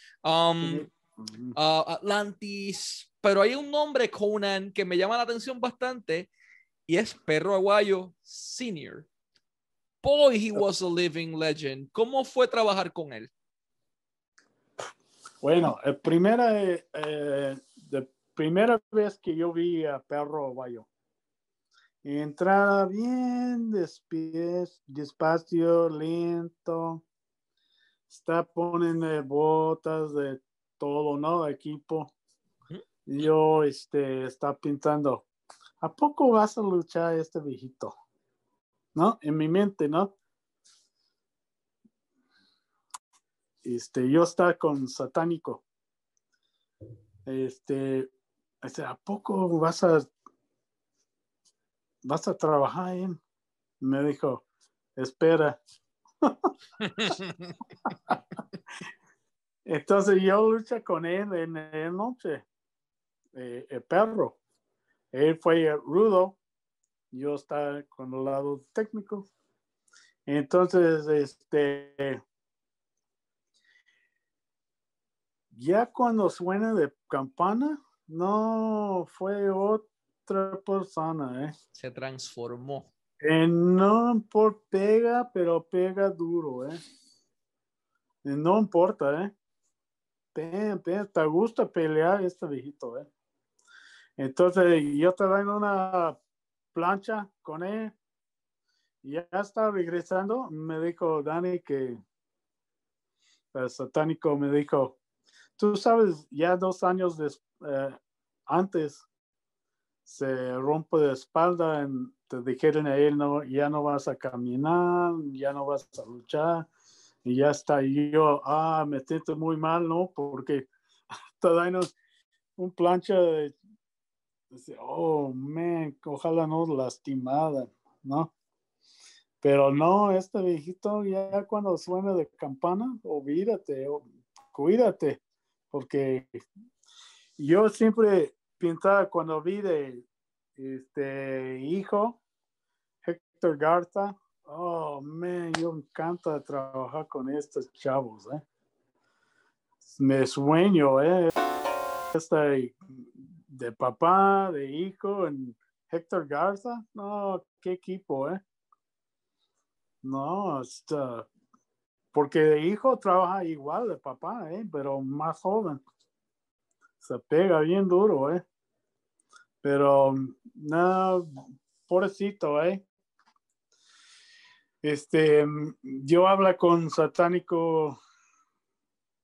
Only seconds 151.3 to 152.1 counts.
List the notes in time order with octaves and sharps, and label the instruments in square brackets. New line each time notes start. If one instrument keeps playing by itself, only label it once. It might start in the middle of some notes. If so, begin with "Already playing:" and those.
[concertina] C4 C5 [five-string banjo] D4 F#4 A4 [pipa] F4
[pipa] C#4 D5 A#5 [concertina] C5 F5